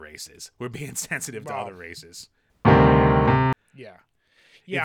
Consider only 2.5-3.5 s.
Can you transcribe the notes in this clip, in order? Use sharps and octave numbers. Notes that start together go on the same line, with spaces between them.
D2 C3 D#3 G3 C4
C3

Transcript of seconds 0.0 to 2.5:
races. We're being sensitive to other races.